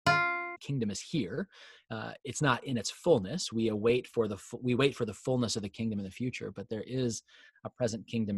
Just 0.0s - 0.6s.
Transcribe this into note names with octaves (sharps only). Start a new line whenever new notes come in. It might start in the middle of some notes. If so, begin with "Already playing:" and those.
F4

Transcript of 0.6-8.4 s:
kingdom is here uh, it's not in its fullness. We await for the we wait for the fullness of the kingdom in the future but there is a present kingdom